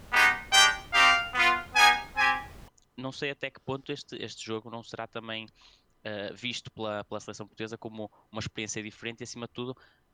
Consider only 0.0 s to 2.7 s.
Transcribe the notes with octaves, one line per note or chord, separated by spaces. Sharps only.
G#3 B3 D#4 G4
G#3 D4 G4 G5
C4 D#4 G4 F5
B3 F4
B3 D#4 G4 G#5
C4 G4 G#5